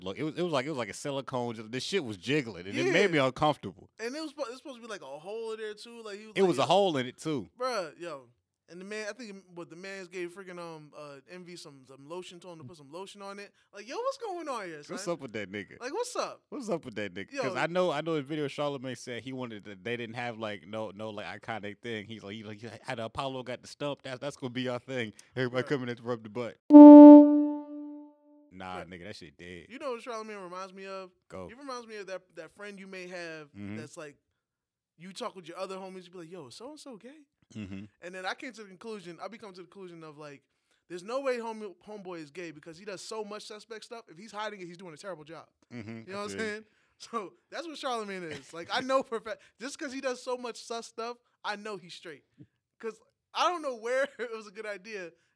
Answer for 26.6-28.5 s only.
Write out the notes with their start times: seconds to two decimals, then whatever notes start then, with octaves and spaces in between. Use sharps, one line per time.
26.72 D4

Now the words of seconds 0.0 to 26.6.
Look, it was it was like it was like a silicone. This shit was jiggling, and it made me uncomfortable. and it was supposed, it was supposed to be like a hole in there too. Like he was. It like, was a hole in it too. bruh, yo. And the man, I think what the man's gave freaking um uh Envy some some lotion to him to put some lotion on it. Like yo, what's going on here? Son? What's up with that nigga? Like what's up? What's up with that nigga? Because I know, I know. In video, Charlamagne said he wanted that they didn't have like no, no like iconic thing. He's like, he like, how the Apollo got the stump. That's that's gonna be our thing. Everybody Bruh. coming in to rub the butt.